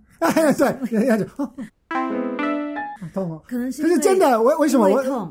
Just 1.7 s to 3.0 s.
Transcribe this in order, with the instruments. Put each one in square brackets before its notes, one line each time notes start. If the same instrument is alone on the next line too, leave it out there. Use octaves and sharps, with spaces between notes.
[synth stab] C4 E4
[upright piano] G#3 B3 C5
[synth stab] D4 E5
[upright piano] G#5 A6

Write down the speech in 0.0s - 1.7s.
哎，对， 人家就好